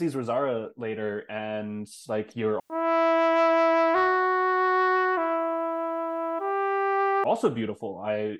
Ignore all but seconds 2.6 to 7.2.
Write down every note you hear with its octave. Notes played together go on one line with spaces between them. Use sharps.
E4
F#4
E4
G4